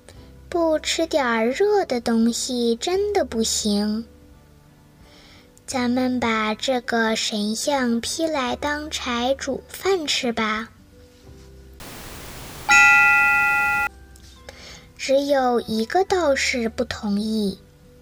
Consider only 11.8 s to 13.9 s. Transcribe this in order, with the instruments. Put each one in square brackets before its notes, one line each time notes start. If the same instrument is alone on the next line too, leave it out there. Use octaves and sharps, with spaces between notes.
[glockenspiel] G#5 F6 B6 D#7 E7